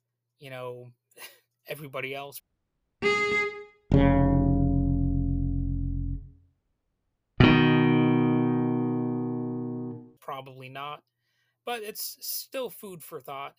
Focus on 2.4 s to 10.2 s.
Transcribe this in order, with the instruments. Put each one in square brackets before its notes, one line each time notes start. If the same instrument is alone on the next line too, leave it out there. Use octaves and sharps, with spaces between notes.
[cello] G#4
[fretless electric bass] F1 C#3
[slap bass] B2 D#3